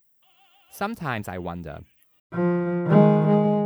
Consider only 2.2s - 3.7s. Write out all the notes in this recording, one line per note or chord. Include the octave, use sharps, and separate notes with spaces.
F3
D#3 G#3
G#3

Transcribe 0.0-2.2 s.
Sometimes I wonder